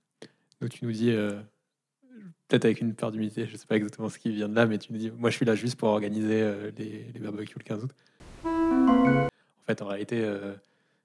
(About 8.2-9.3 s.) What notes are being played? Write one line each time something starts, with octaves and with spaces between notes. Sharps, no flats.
E4
C4
A#3 B4 F5 C6
C#3 A4 F#6 C#7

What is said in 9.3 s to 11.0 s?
En fait, en réalité, euh,